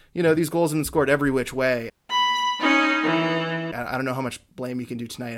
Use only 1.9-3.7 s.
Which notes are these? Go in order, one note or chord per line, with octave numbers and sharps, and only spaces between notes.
B5
C#4 D#4
E3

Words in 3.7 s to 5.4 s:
I, I don't know how much blame you can do tonight.